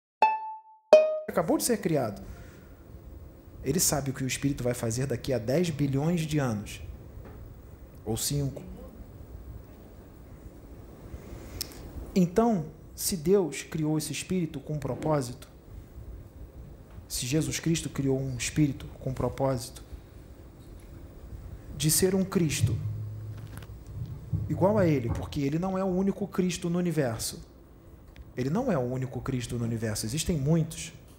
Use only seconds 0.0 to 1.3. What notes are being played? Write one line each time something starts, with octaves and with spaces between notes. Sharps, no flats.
A5
D#5